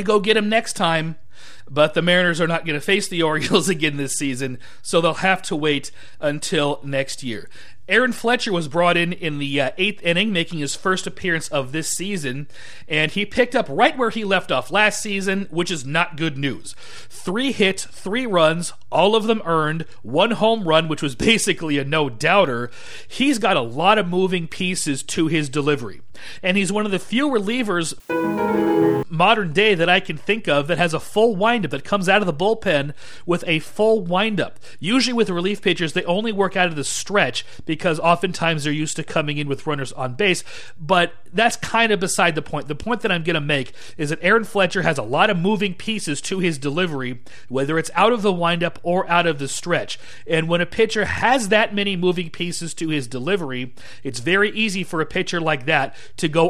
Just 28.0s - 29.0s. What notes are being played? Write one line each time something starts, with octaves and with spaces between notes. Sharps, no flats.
E3 B4
G#3
G#3 A#4
A4
E3 G#4
E3 G#4
C3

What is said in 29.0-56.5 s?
modern day that I can think of that has a full windup that comes out of the bullpen with a full windup. Usually with relief pitchers, they only work out of the stretch because oftentimes they're used to coming in with runners on base. But that's kind of beside the point. The point that I'm going to make is that Aaron Fletcher has a lot of moving pieces to his delivery, whether it's out of the windup or out of the stretch. And when a pitcher has that many moving pieces to his delivery, it's very easy for a pitcher like that to go